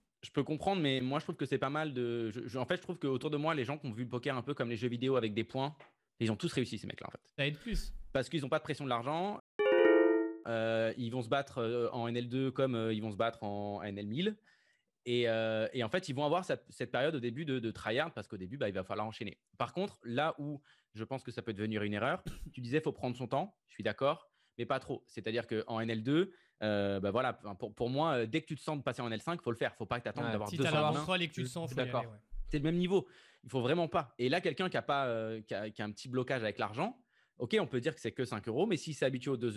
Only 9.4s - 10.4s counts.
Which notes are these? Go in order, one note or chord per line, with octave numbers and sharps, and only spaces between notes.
G#4
C5
F4
A4
E4